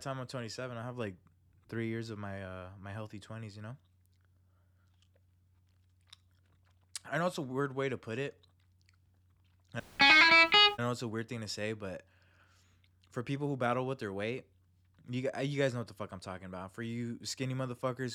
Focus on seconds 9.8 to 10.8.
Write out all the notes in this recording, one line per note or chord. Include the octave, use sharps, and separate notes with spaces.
C#4
D#4
E4
E4
G#4